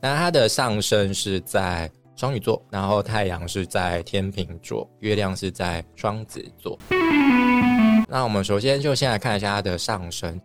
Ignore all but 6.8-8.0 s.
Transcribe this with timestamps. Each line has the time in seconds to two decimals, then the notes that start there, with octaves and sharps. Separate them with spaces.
6.92 F#4
7.01 E4
7.11 D4
7.21 C#4
7.30 B3
7.62 B3
7.78 A3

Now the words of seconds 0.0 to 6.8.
那它的上升是在双鱼座，然后太阳是在天秤座，月亮是在双子座。